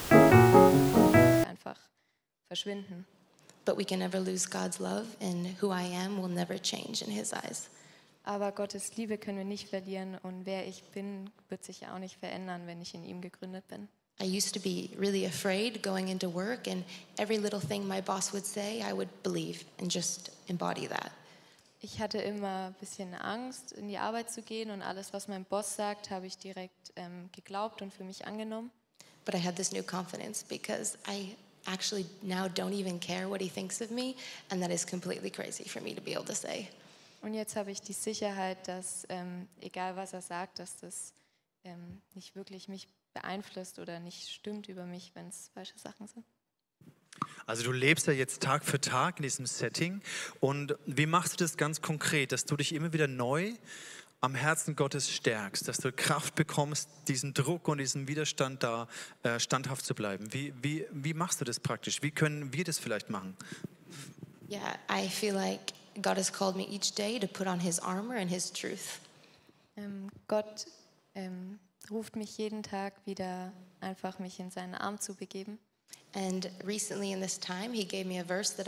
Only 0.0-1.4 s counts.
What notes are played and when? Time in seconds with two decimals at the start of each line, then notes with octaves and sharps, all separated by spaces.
0.11 D#3 A#3 C#4 E4 G#4
0.32 A#2 F#4
0.53 F#3 C#4 G#4
0.73 C#3
0.93 F#3 A#3 D#4 G#4
1.14 B2 E4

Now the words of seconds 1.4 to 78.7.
einfach verschwinden. But we can never lose God's love, and who I am will never change in His eyes. Aber Gottes Liebe können wir nicht verlieren und wer ich bin, wird sich auch nicht verändern, wenn ich in ihm gegründet bin. I used to be really afraid going into work, and every little thing my boss would say, I would believe and just embody that. Ich hatte immer ein bisschen Angst, in die Arbeit zu gehen und alles, was mein Boss sagt, habe ich direkt ähm, geglaubt und für mich angenommen. But I had this new confidence because I actually now don't even care what he thinks of me, and that is completely crazy for me to be able to say. Und jetzt habe ich die Sicherheit, dass ähm, egal was er sagt, dass das ähm, nicht wirklich mich beeinflusst oder nicht stimmt über mich, wenn es falsche Sachen sind. Also du lebst ja jetzt Tag für Tag in diesem Setting und wie machst du das ganz konkret, dass du dich immer wieder neu am Herzen Gottes stärkst, dass du Kraft bekommst, diesen Druck und diesen Widerstand da äh, standhaft zu bleiben. Wie, wie, wie machst du das praktisch? Wie können wir das vielleicht machen? Yeah, I feel like God has called me each day to put on his armor and his truth. Ähm, Gott ähm, ruft mich jeden Tag wieder einfach, mich in seinen Arm zu begeben. And recently in this time, he gave me a verse that